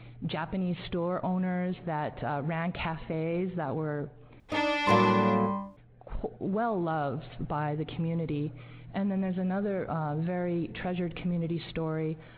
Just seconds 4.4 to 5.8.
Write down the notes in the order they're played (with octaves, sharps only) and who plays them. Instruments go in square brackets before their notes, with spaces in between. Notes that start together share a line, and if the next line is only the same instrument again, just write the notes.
[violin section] D4 [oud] D#4
[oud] A2 F#3 A#3 [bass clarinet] G3 [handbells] C6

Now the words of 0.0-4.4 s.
Japanese store owners that uh, ran cafes that were